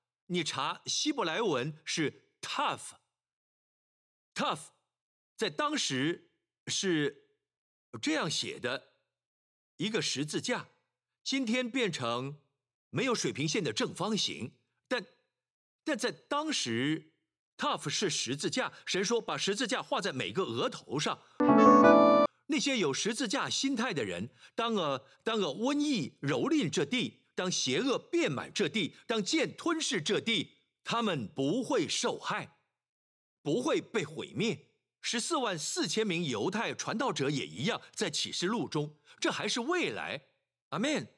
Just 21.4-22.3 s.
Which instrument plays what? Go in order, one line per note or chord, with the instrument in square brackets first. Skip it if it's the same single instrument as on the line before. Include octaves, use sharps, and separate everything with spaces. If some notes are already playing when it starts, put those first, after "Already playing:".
Already playing: [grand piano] B3 D4
A3 C#4
[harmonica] A4 C#5
[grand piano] B3 D4
[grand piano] C#4 E4 [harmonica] B4 D5